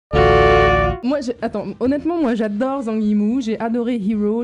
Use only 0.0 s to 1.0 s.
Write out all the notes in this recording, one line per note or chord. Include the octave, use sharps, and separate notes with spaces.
A1 D2 F4 F#4 A4 D5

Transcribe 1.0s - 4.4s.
Moi, attends, honnêtement, moi, j'adore Zhang Yimou. J'ai adoré Hero.